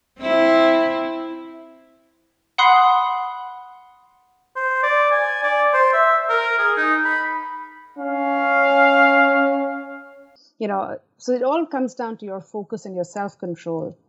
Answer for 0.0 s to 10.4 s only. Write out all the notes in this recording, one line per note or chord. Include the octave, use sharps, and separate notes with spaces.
C4 E4
F#5 B5 C6 D#6 F#6 C7
C5
D5
G#5
D5
C5
E5
A#4
G#4
D#4
B5
C#4 F5